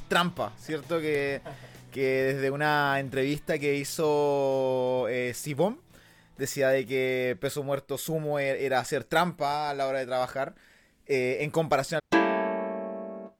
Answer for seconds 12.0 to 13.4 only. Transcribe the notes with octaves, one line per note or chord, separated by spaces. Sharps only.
G3 A3 A#3 C#4 E4 G4